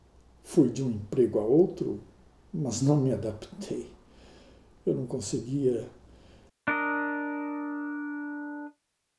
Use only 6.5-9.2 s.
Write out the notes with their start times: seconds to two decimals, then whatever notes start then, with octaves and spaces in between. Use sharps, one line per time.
6.68 D4 A#4 D#5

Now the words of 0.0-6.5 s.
Fui de um emprego a outro, mas não me adaptei. Eu não conseguia.